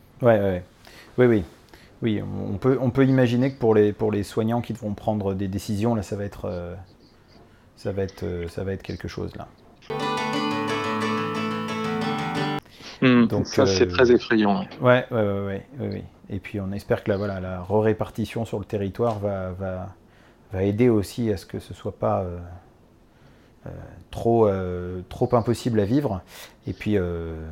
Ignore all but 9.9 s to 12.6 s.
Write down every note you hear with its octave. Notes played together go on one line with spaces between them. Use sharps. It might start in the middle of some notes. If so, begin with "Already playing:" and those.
Already playing: D3 A3 B3 G4
D4 B4
A3
D4 B4
A2
A3 E4 B4 D5
A2
A3 E4 B4 D5
E3
A3 E4
E3
A3 E4
E2
D3 G3
E2
D3 G3